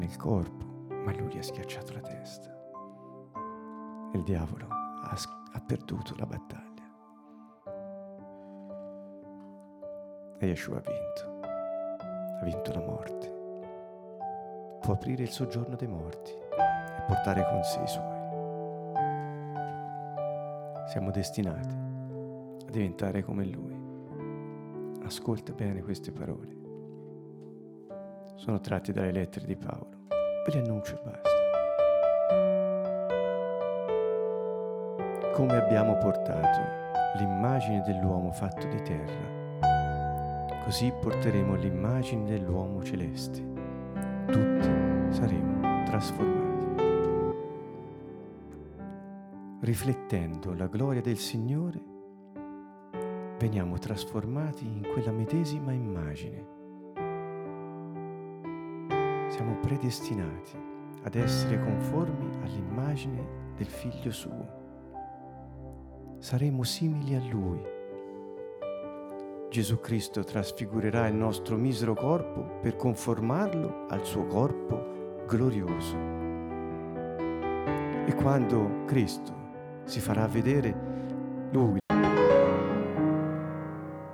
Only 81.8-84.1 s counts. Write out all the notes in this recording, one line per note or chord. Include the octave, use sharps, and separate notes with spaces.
D#3 G#3 G#4
G#4
F#2 B4
C#4 C#5
F#2
G#3
D#3